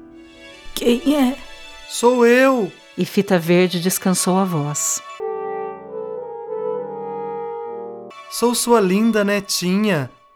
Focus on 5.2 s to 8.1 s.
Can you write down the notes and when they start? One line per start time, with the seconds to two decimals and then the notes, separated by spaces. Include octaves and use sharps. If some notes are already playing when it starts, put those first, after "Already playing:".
Already playing: G4 A4
5.29 F#2 D#3 G#3
5.88 A4 B4
6.17 G#4 A#4
6.47 F#2 D#3 G3 A4 B4
6.77 G#4 A#4
7.65 A#2 G3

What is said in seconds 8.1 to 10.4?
Sou sua linda netinha,